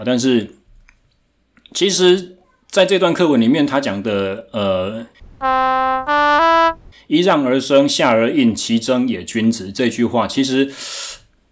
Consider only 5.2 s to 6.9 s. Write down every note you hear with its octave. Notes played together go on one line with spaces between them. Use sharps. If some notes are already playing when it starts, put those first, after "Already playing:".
C4
D4
E4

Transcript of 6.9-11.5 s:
揖让而生，下而应，其争也君子”这句话，其实